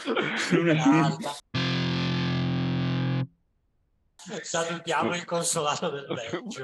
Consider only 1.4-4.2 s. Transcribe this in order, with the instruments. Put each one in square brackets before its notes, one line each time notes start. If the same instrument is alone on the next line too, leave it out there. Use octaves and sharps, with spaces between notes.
[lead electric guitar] C3 F3